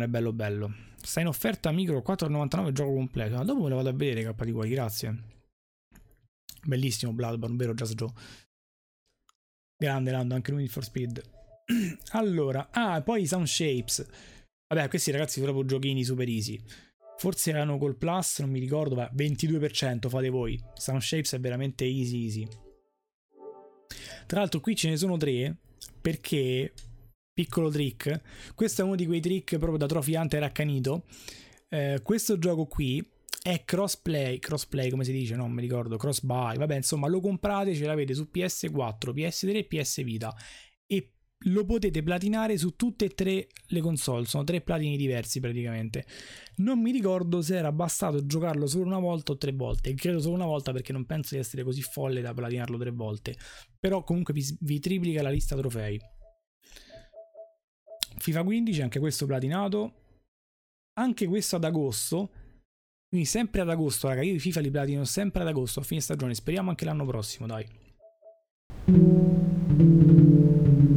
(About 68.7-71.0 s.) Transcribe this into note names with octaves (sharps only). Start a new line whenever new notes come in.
F#3
E3
D3
E3
D3
E3
D3
C#3
D3